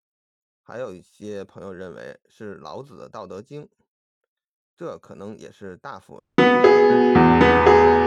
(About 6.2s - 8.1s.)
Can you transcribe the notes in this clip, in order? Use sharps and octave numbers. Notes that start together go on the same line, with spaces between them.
B3
G#4
B2
E2
B3
G#4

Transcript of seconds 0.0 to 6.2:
还有一些朋友认为是老子的《道德经》。这可能也是大